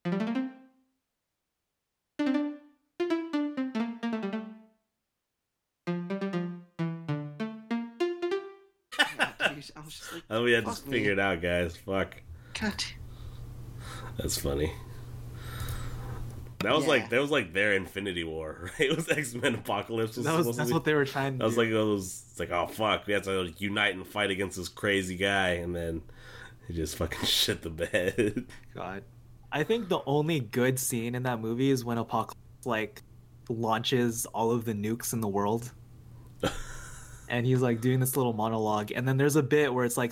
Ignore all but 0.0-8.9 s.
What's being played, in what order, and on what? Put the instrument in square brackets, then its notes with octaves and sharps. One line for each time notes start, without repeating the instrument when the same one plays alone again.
[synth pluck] F3
G3
A3
A#3
C4
D4
C4
D4
F4
E4
D4
C4
A3
A#3
A#3
A3
G3
A3
F3
G3
G3
F3
E3
D3
A3
A#3
F4
F4
G4